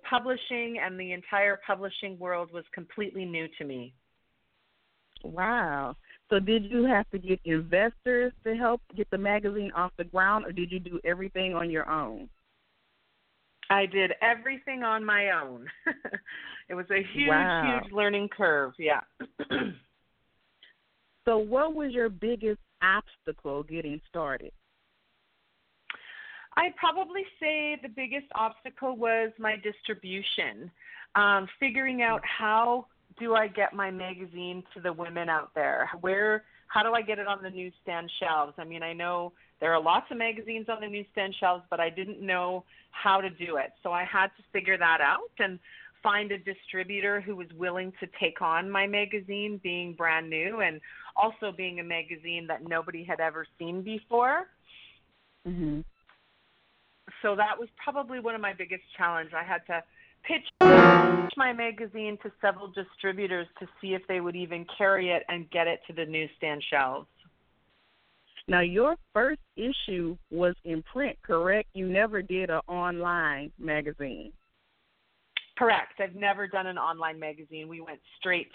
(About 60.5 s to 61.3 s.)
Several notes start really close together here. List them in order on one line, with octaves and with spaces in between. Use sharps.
F#4 E3 C#4 A#3 F3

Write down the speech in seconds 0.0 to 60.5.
publishing and the entire publishing world was completely new to me. Wow. So, did you have to get investors to help get the magazine off the ground, or did you do everything on your own? I did everything on my own. it was a huge, wow. huge learning curve. Yeah. so, what was your biggest obstacle getting started? I'd probably say the biggest obstacle was my distribution. Um, figuring out how do I get my magazine to the women out there? Where, how do I get it on the newsstand shelves? I mean, I know there are lots of magazines on the newsstand shelves, but I didn't know how to do it. So I had to figure that out and find a distributor who was willing to take on my magazine being brand new and also being a magazine that nobody had ever seen before. Mhm. So that was probably one of my biggest challenges. I had to pitch